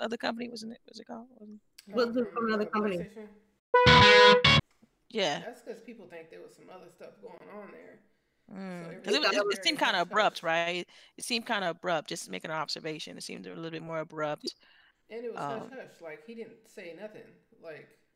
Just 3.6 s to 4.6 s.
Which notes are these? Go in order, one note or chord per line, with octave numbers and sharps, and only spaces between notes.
B4
D#2 B3
G#3
D2 C#5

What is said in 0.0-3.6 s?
other company wasn't it? Was it called? Wasn't- What's Oh, the- from another uh, company?